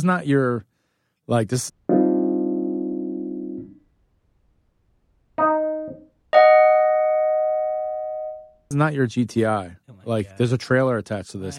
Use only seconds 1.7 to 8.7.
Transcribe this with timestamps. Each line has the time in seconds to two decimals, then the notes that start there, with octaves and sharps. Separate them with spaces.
1.89 G3 C4 D4 D#4 F4
5.38 D#4
6.33 D#5 F#5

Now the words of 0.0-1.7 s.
not your like this